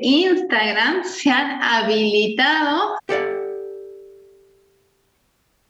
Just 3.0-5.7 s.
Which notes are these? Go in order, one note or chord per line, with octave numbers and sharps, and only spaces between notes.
G4 A4 D5 F#5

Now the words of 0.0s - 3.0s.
Instagram, se han habilitado